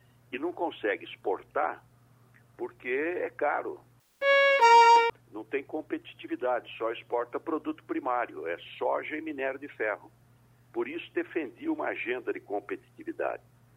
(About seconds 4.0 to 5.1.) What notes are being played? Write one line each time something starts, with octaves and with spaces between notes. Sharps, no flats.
C#5
A#4 A#5